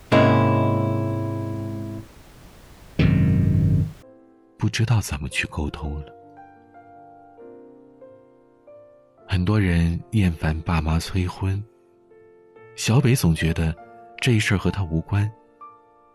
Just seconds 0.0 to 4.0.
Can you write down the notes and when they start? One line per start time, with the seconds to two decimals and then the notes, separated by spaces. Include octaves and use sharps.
0.12 G#2 C3 G#3 A#3 C#4 E4
2.99 G#1 F#2 C3 D#3